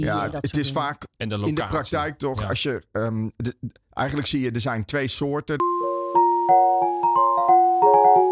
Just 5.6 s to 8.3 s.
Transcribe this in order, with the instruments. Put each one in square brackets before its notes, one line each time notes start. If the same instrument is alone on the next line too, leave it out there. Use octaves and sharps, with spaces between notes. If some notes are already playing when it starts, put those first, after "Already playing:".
Already playing: [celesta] F4 C6
A#4 C#5
F4 A#5
A#4 C#5 F#5
F4 G#5
A#5
A#4 C#5 C6
F5
F4 F#5
G#4 C#5 A#5
G#5
F#5
F#4 G#5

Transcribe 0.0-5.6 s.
Ja, en het, dat het is dingen. vaak en de in de praktijk toch, Ja. als je. ehm, de- eigenlijk zie je, er zijn twee soorten.